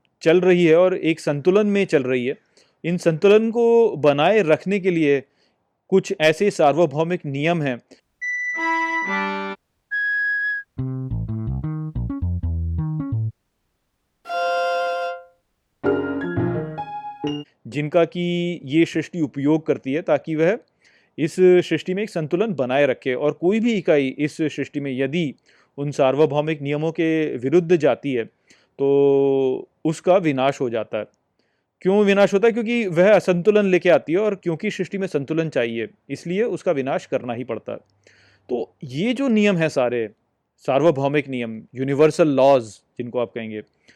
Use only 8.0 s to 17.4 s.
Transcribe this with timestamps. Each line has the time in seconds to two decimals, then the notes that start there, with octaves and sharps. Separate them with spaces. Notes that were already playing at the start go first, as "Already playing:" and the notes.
8.21 B6
8.57 E4 B5
9.06 G3 D4
9.91 G#6
10.79 C3
11.11 A1
11.29 A2
11.47 C2
11.64 D#3
11.95 A#1
12.10 C#4
12.22 F2
12.43 E2
12.78 D#3
13.00 C#4
13.12 A2
14.28 C5 F5
15.84 F#1 D4 F#4 G#4 A#4 F6
16.21 F3 G#6
16.36 B1 F3
16.54 D#3
16.78 G#5
17.24 D3 F7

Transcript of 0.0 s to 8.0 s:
चल रही है और एक संतुलन में चल रही है। इन संतुलन को बनाए रखने के लिए कुछ ऐसे सार्वभौमिक नियम हैं,